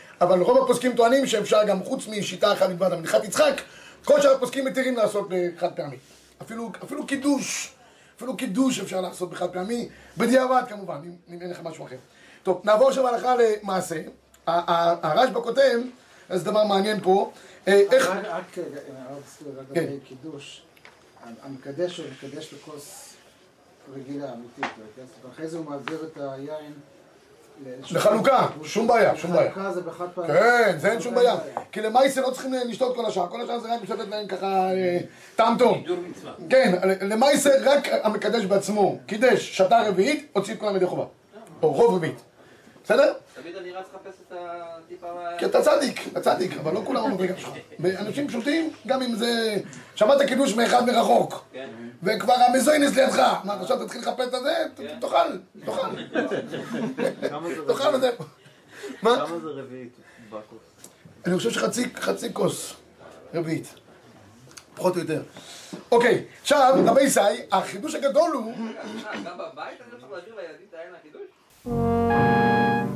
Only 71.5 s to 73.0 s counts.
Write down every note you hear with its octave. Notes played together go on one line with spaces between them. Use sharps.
F#1 A#3
B2 D3 G3 G#5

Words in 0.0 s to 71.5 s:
אבל רוב הפוסקים טוענים שאפשר גם חוץ משיטה אחת בלבד, המנחת יצחק, כל שאר הפוסקים מתירים לעשות בחד פעמי. אפילו, אפילו קידוש, אפילו קידוש אפשר לעשות בחד פעמי, בדיעבד כמובן, אם, אם אין לך משהו אחר. טוב, נעבור עכשיו הלכה למעשה. הרשב"א כותב, זה דבר מעניין פה, אה, איך... רק רק, אה, הרב סטור, כן. לגבי קידוש, המקדש הוא מקדש לכוס רגילה, אמיתית, כן? ואחרי זה הוא מעביר את היין לחלוקה, שום בעיה, שום בעיה. חלוקה זה בחד פעם. כן, זה אין שום בעיה. כי למעשה לא צריכים לשתות כל השאר, כל השאר זה רק לשתת להם ככה אה, טעם מצווה. כן, למעשה רק המקדש בעצמו קידש, שתה רביעית, הוציא את כולם ידי חובה. או רוב רביעית. בסדר? תמיד אני רץ לחפש את הטיפה... כי אתה צדיק, אתה צדיק, אבל לא כולם המדרגה שלך. אנשים פשוטים, גם אם זה... שמעת קידוש מאחד מרחוק. כן. וכבר המזוינס לידך. מה, עכשיו תתחיל לחפש את זה? ת- כן. תאכל, תאכל. זה תאכל רביעית? וזה. מה? כמה זה רביעית בכוס? אני חושב שחצי חצי כוס רביעית, פחות או יותר. אוקיי, עכשיו, רבי ישי, החידוש הגדול הוא, גם בבית אני לא צריך להעביר לילדים את היין לקידוש?